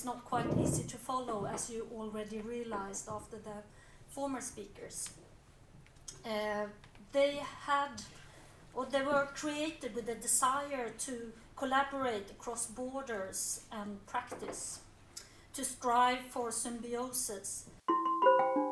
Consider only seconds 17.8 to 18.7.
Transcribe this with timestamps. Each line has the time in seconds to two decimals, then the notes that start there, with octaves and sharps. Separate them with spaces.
17.88 E4 C6
18.05 C6
18.22 G4 C5 B5
18.39 G5
18.56 D4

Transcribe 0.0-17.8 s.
not quite easy to follow, as you already realized after the former speakers. Uh, they had, or they were created with a desire to collaborate across borders and practice, to strive for symbiosis